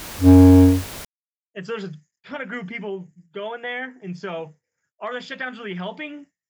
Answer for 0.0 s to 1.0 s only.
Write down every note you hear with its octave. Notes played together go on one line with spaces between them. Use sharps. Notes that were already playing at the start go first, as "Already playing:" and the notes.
F#2